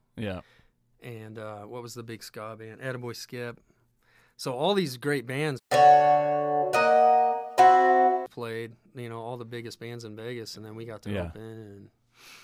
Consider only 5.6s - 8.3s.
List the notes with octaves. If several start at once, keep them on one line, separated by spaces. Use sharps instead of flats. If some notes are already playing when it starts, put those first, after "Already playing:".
D3 F#4 C#5
A#3 D#5 F#5
C4 E4 F#4